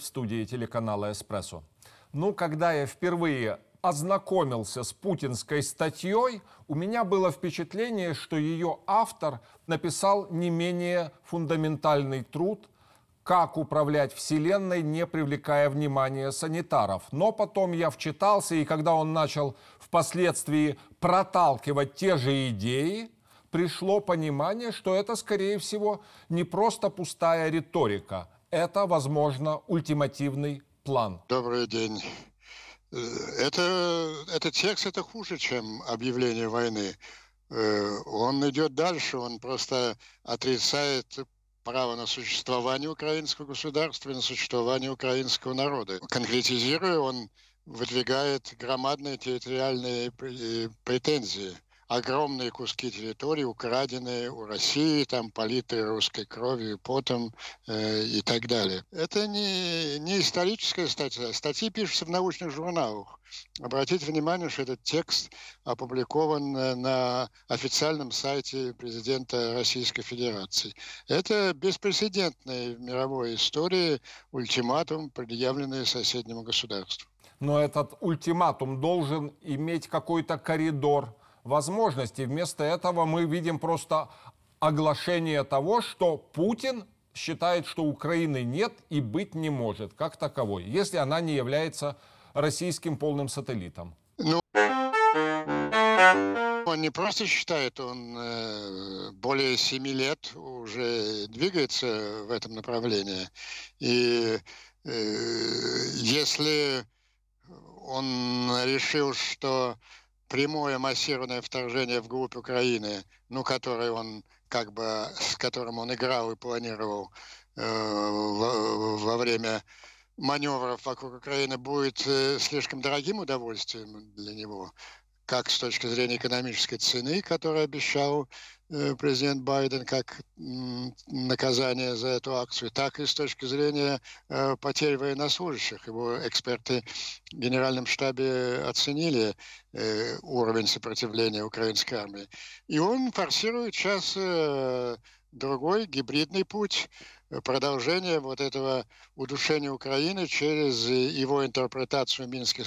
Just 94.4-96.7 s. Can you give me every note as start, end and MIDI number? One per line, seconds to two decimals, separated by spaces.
94.56 94.65 44
94.68 94.86 60
94.93 95.09 69
95.13 95.37 51
95.47 95.65 38
95.72 95.93 57
95.97 96.12 54
96.13 96.33 43
96.35 96.60 58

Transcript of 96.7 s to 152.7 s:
он не просто считает, он э, более семи лет уже двигается в этом направлении. И э, если он решил, что прямое массированное вторжение в глубь Украины, ну, которое он как бы, с которым он играл и планировал э, во, во время маневров вокруг Украины, будет э, слишком дорогим удовольствием для него как с точки зрения экономической цены, которую обещал президент Байден как наказание за эту акцию, так и с точки зрения э, потерь военнослужащих. Его эксперты в Генеральном штабе оценили э, уровень сопротивления украинской армии. И он форсирует сейчас другой гибридный путь продолжение вот этого удушения Украины через его интерпретацию Минских